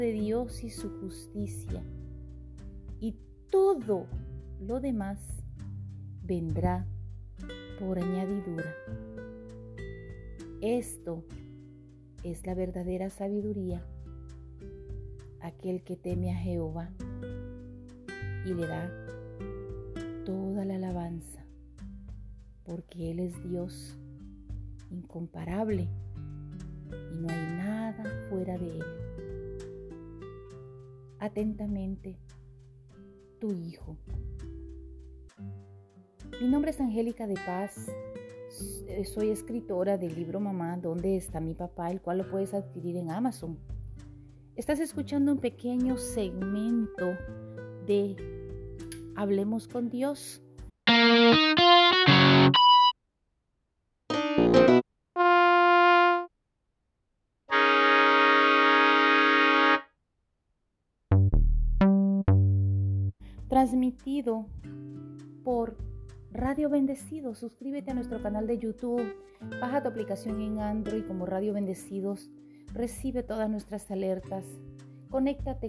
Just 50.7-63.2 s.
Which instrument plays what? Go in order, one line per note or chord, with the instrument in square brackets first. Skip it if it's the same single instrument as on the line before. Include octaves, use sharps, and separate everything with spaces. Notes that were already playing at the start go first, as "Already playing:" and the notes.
[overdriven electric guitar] A#3
D#4
F4
F#4
C#3 F#3
B5
[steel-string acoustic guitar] D4 D#4
[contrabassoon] A#1
[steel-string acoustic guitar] D#3 C4
[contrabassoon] B2 [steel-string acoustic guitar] E4 E5 F#5
[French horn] F4
[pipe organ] C#4 D#4 G#4 A#4
[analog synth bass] G2
D#1
G3
G2